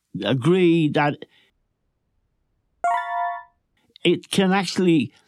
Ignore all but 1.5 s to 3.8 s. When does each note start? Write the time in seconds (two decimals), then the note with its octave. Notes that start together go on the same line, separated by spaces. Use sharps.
2.84 F5
2.87 C#6
2.91 A#5
2.94 B5
2.97 A6